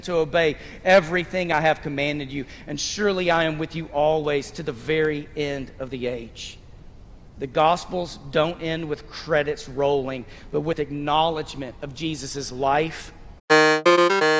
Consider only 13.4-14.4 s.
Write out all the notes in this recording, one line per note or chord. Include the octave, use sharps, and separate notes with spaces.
D#3
F3
F3
G3
D#3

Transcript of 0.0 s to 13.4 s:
to obey everything I have commanded you. And surely I am with you always to the very end of the age. The Gospels don't end with credits rolling, but with acknowledgement of Jesus' life,